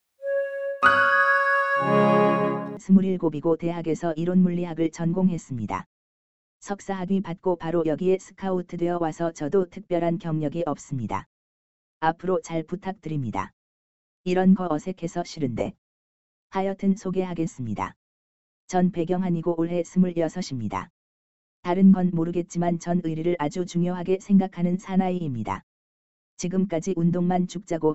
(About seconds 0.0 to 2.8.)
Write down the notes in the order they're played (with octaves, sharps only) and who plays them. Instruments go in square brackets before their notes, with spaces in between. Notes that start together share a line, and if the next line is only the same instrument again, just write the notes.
[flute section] C#5
[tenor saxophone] C#5 [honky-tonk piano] D#6 F6 F#6 [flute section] G#6
[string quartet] C#3 F3 G#3 [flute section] G#5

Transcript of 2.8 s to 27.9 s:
27이고 대학에서 이론 물리학을 전공했습니다. 석사학위 받고 바로 여기에 스카우트 되어 와서 저도 특별한 경력이 없습니다. 앞으로 잘 부탁드립니다. 이런 거 어색해서 싫은데. 하여튼 소개하겠습니다. 전 배경한이고 올해 26입니다. 다른 건 모르겠지만 전 의리를 아주 중요하게 생각하는 사나이입니다. 지금까지 운동만 죽자고